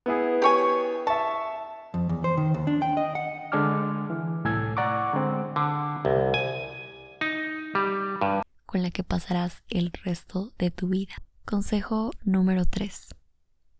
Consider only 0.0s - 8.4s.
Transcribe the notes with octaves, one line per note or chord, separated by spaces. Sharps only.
B3 E4 G#4
G4 C#5 G#5
E5 A5 C#6
F2
E2
C5
D#3
D#2
D4
G5
D#5
F#5
D3 G#3 D4 G#5 D6 F6
E3
C2 A2 A4 G#5 E6 G#6
D5 F#5 A#5 C#6 D6
D3 G#3 C4
D3
C2
G#5
D#4
G3
G2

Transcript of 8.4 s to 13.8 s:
con la que pasarás el resto de tu vida. Consejo número 3.